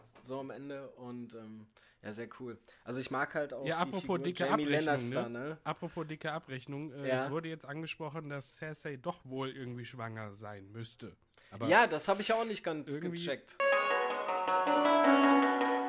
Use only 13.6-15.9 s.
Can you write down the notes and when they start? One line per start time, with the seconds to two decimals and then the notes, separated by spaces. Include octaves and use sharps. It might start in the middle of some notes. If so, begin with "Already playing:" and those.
Already playing: C#5
13.72 G#3
13.90 B2
14.10 G#3
14.28 F#3
14.48 F#3
14.66 F#3 D4
14.85 E4
15.04 B2 C#4
15.23 B2
15.42 B2
15.61 B2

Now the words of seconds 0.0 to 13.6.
so am Ende und ähm, ja, sehr cool. Also ich mag halt auch Ja, die apropos Figur dicke Jamie Abrechnung, ne? ne? Apropos dicke Abrechnung, äh, Ja. es wurde jetzt angesprochen, dass Cersei doch wohl irgendwie schwanger sein müsste. Aber Ja, das habe ich auch nicht ganz irgendwie gecheckt.